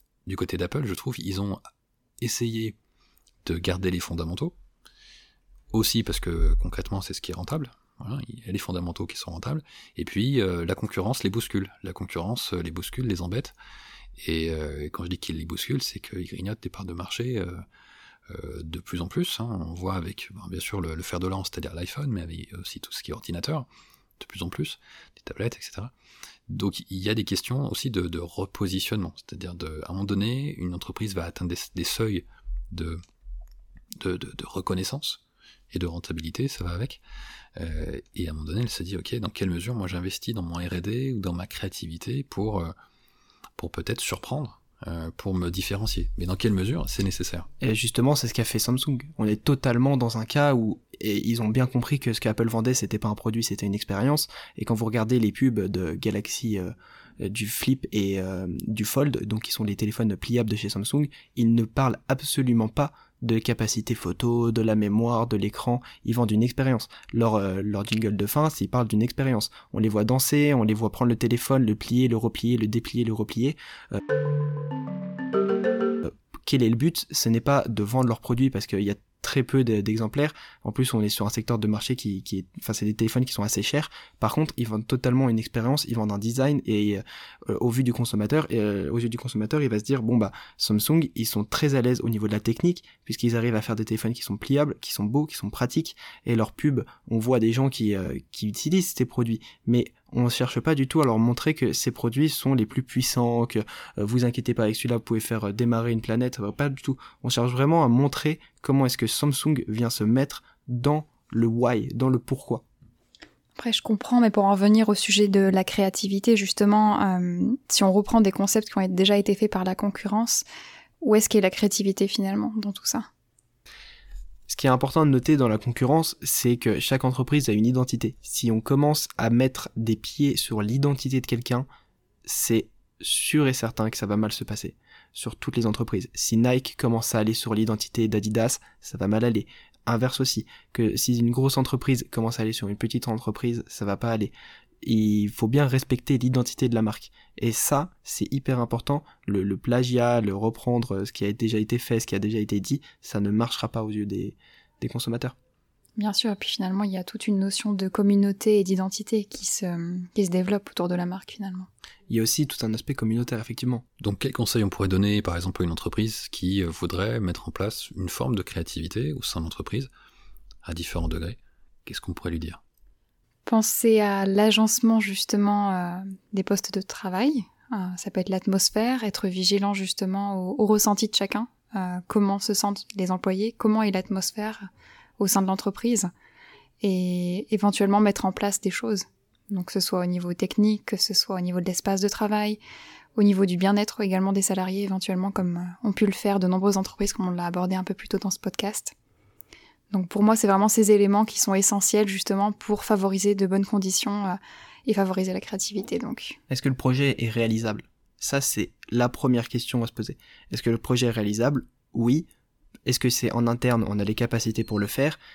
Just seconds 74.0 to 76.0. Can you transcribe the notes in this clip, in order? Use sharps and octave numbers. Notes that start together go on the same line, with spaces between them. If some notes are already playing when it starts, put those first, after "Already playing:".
Already playing: D4
D3 A4 C5
D3
D3
D3
C4
F#3
F#3
C4
G3 G4 A#4
A#3 G4 A#4
A#3 A4 C5
A#3 G4 A#4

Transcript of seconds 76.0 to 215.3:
quel est le but? Ce n'est pas de vendre leurs produits parce qu'il y a très peu d'exemplaires. En plus, on est sur un secteur de marché qui, est, enfin, c'est des téléphones qui sont assez chers. Par contre, ils vendent totalement une expérience, ils vendent un design et euh, au vu du consommateur, euh, aux yeux du consommateur, il va se dire bon bah Samsung, ils sont très à l'aise au niveau de la technique puisqu'ils arrivent à faire des téléphones qui sont pliables, qui sont beaux, qui sont pratiques et leur pub, on voit des gens qui euh, qui utilisent ces produits, mais on cherche pas du tout à leur montrer que ces produits sont les plus puissants, que euh, vous inquiétez pas avec celui-là, vous pouvez faire euh, démarrer une planète, euh, pas du tout. On cherche vraiment à montrer comment est-ce que Samsung vient se mettre dans le why, dans le pourquoi. Après, je comprends, mais pour en revenir au sujet de la créativité, justement, si on reprend des concepts qui ont déjà été faits par la concurrence, où est-ce qu'est la créativité finalement dans tout ça? Ce qui est important de noter dans la concurrence, c'est que chaque entreprise a une identité. Si on commence à mettre des pieds sur l'identité de quelqu'un, c'est sûr et certain que ça va mal se passer sur toutes les entreprises. Si Nike commence à aller sur l'identité d'Adidas, ça va mal aller. Inverse aussi, que si une grosse entreprise commence à aller sur une petite entreprise, ça va pas aller il faut bien respecter l'identité de la marque. Et ça, c'est hyper important. Le, plagiat, le reprendre ce qui a déjà été fait, ce qui a déjà été dit, ça ne marchera pas aux yeux des, consommateurs. Bien sûr, et puis finalement, il y a toute une notion de communauté et d'identité qui se, qui se développe autour de la marque finalement. Il y a aussi tout un aspect communautaire, effectivement. Donc, quels conseils on pourrait donner, par exemple, à une entreprise qui euh, voudrait mettre en place une forme de créativité au sein de l'entreprise, à différents degrés? Qu'est-ce qu'on pourrait lui dire? Penser à l'agencement justement euh, des postes de travail. Euh, ça peut être l'atmosphère, être vigilant justement au, ressenti de chacun. Euh, comment se sentent les employés, comment est l'atmosphère au sein de l'entreprise, et éventuellement mettre en place des choses. Donc que ce soit au niveau technique, que ce soit au niveau de l'espace de travail, au niveau du bien-être également des salariés éventuellement, comme ont pu le faire de nombreuses entreprises, comme on l'a abordé un peu plus tôt dans ce podcast. Donc pour moi, c'est vraiment ces éléments qui sont essentiels justement pour favoriser de bonnes conditions euh, et favoriser la créativité. Donc, est-ce que le projet est réalisable? Ça, c'est la première question à se poser. Est-ce que le projet est réalisable? Oui. Est-ce que c'est en interne, on a les capacités pour le faire?